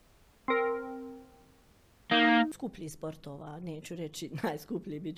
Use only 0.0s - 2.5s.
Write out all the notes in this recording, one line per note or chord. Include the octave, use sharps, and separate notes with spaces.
C4 A#4
A#3 D#4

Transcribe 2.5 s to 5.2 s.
skupljih sportova, neću reći najskuplji, bit